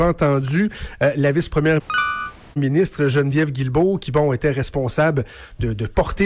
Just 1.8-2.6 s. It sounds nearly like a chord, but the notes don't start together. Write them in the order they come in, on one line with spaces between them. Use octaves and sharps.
D#6 F#6 D6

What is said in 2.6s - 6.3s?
ministre Geneviève Guilbeault, qui, bon, était responsable de, de porter